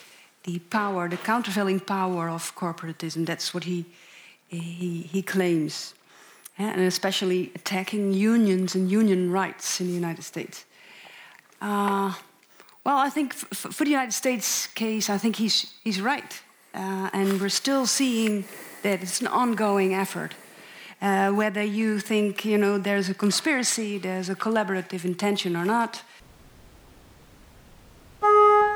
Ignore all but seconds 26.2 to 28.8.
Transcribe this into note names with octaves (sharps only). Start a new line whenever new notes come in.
G#4